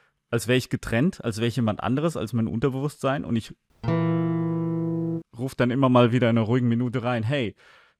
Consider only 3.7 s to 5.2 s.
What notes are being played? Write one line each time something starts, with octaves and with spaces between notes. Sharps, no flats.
A#2 E3